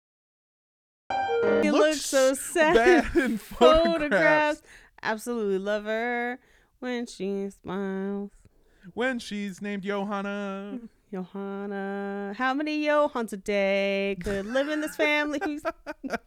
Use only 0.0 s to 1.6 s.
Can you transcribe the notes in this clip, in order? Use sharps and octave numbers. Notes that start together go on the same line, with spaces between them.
G5
A#4
G#3 D4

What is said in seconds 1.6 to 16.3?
he looks so sad in photographs. photographs. Absolutely love her when she smiles. when she's named Johanna. Johanna, how many Johans a day could live in this family?